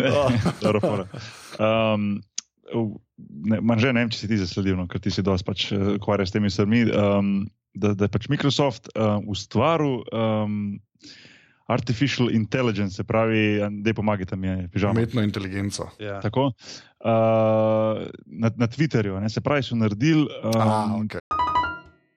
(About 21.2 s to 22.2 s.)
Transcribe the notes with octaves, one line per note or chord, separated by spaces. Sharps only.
D#6
B5
D#6
B5
F6